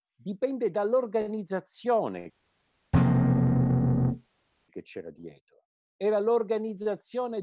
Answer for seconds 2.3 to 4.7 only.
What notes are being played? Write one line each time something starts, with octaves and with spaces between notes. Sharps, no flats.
E1 C3 F3 A#3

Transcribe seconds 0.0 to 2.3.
dipende dall'organizzazione